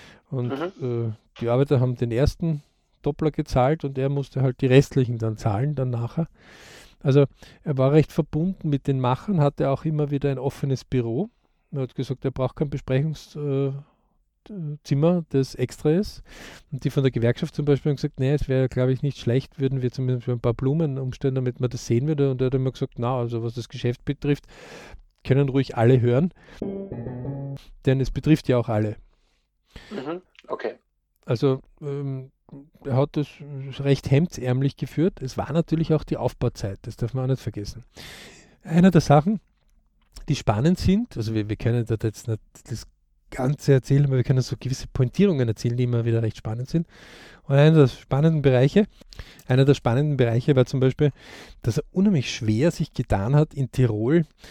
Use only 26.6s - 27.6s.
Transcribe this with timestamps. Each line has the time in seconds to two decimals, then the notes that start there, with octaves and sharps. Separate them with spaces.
26.62 G3
26.91 A#2
27.06 B2
27.25 C#3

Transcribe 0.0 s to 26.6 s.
Und mhm. äh, die Arbeiter haben den ersten Doppler gezahlt und er musste halt die restlichen dann zahlen, dann nachher. Also er war recht verbunden mit den Machern, hatte auch immer wieder ein offenes Büro. Er hat gesagt, er braucht kein Besprechungszimmer, das extra ist. Und die von der Gewerkschaft zum Beispiel haben gesagt, nee, es wäre, glaube ich, nicht schlecht, würden wir zumindest ein paar Blumen umstellen, damit man das sehen würde. Und er hat immer gesagt, na, also was das Geschäft betrifft, können ruhig alle hören,